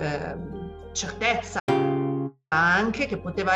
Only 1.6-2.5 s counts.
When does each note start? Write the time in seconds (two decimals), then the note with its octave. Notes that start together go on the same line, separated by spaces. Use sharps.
1.68 C#3 F4 G4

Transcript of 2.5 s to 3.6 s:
anche che poteva